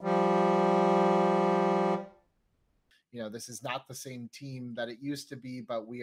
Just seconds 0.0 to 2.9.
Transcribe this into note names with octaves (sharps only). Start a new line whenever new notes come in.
F3 G3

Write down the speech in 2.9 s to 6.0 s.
You know, this is not the same team that it used to be, but we